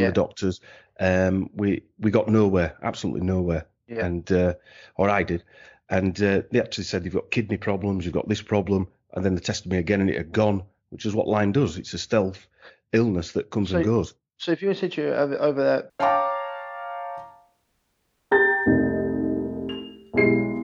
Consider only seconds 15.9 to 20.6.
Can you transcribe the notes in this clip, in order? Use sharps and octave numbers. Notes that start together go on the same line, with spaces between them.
C#5 F5 G5 A5 A#5 D6
G4 A#5 G6 A6
F1 C2 A#3 D#4
F7
B1 G3 G#3 E4 C7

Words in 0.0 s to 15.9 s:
the doctors, um, we we got nowhere, absolutely nowhere, Yeah. and uh, or I did, and uh, they actually said you've got kidney problems, you've got this problem, and then they tested me again, and it had gone, which is what Lyme does. It's a stealth illness that comes and goes. So if you were to over, over that